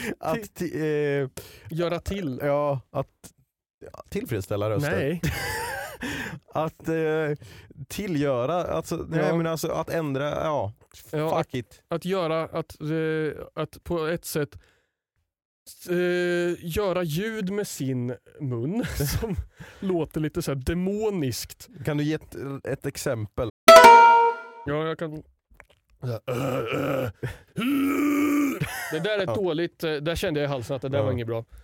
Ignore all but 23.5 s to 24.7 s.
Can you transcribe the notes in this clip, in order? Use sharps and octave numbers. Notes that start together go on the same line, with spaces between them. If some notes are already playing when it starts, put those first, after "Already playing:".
E5
B4
A#4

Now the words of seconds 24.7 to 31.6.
Ja, jag kan... Det där är Ja. dåligt, eh, där kände jag i halsen att det där Ja. var inget bra.